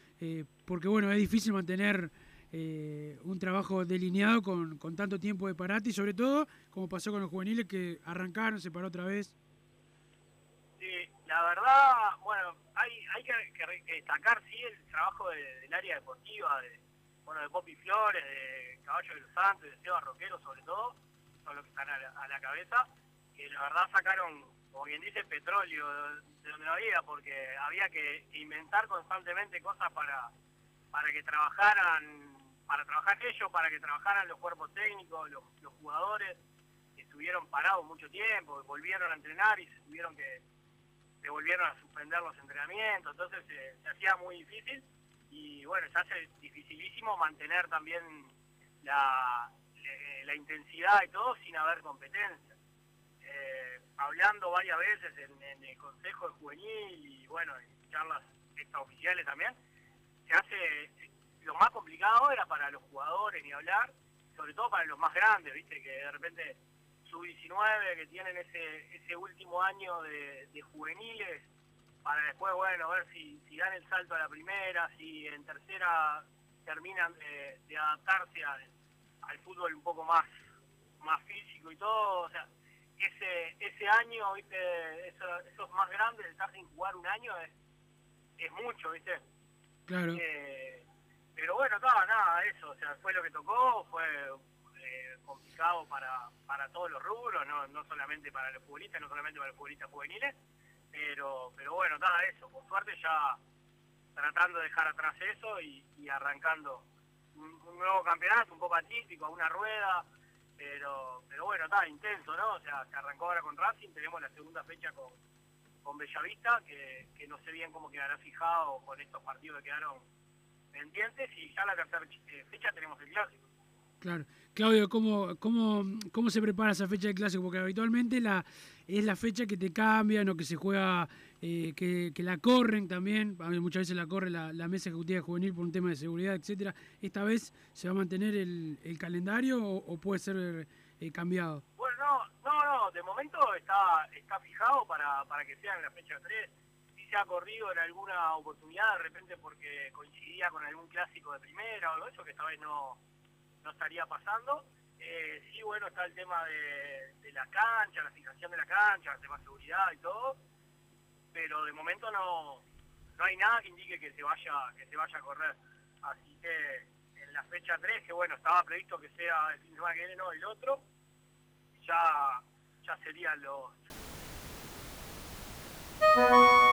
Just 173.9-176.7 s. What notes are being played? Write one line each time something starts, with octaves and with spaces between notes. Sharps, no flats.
D#5
B3
C#6